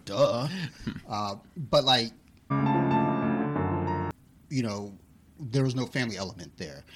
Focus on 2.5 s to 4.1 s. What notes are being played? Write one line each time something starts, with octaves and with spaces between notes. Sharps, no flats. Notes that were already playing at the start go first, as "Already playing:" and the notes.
Already playing: C#2 C#3 D6
D2
A5
F3
D2 A5
C#3
D2
D3
F#2
F3
A#5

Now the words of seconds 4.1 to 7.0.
you know, there was no family element there.